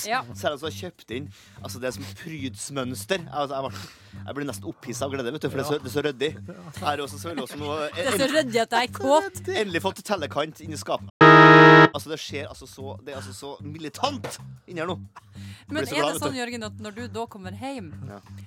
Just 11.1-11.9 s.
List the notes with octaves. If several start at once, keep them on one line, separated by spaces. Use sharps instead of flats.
D#3 E4 G#4 A#4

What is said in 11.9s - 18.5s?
Altså, det skjer altså så Det er altså så militant inni her nå. Men er det sånn. Jørgen, at når du da kommer hjem Ja.